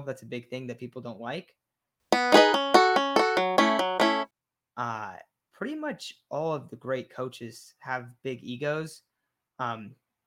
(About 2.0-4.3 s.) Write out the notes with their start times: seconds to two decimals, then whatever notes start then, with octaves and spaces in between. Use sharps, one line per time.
2.12 B3
2.32 D#4 G#4 B4 D#5
2.54 C#4
2.74 F#4 A4
2.96 C#4
3.16 F#4 A4
3.37 F#3
3.58 A3 C#4 E4
3.79 F#3
4.00 A3 C#4 E4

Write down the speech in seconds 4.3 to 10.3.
Uh, pretty much all of the great coaches have big egos. Um,